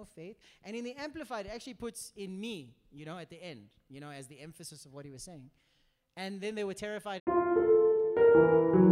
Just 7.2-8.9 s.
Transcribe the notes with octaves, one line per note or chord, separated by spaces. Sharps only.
F4
A4
A#4
E3
F#3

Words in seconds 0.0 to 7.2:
faith? And in the Amplified, it actually puts in me, you know, at the end, you know, as the emphasis of what he was saying. And then they were terrified